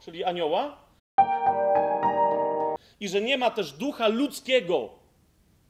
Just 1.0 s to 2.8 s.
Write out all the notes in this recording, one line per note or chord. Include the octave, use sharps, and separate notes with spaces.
A#3 G5
G3 G5
D#3 G#5
G3 A#5
D#3
D#3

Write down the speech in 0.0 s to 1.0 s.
czyli anioła,